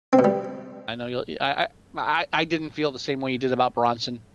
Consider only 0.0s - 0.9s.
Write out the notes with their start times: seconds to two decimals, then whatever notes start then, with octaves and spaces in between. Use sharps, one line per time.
0.13 C4
0.19 B2
0.24 G3